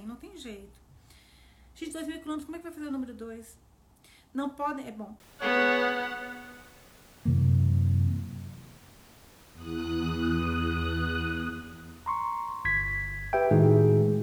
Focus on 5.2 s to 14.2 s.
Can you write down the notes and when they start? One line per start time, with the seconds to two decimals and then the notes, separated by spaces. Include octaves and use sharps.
5.42 B3 G#4 C#5 F#5
7.25 F#2 C3 E3 A#3
9.53 E2 D#6 F#6
12.06 A#5 C6 C#6
12.65 G1 G#6 B6
13.33 G4 B4 E5 G5
13.51 A2 D#3 G#3 D#4 F#4 G#4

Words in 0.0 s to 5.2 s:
Não tem jeito. Gente, dois mil quilômetros, como é que vai fazer o número dois? Não podem. É bom.